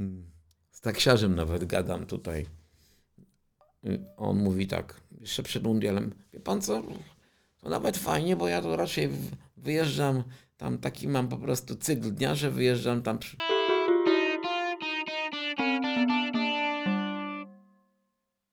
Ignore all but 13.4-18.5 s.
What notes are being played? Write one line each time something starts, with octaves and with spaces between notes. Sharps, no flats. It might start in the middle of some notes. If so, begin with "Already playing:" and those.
Already playing: E4
G4 A4
F#4 G#4
F4 G4
D#4 E4 F#4
F4
D#4
D#4
D4
C4 C#4
D4
B3
D4
A#3 D4
G3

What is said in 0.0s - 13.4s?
Z taksiarzem nawet gadam tutaj. On mówi tak, jeszcze przed mundialem, wie pan co, to nawet fajnie, bo ja to raczej wyjeżdżam, tam taki mam po prostu cykl dnia, że wyjeżdżam tam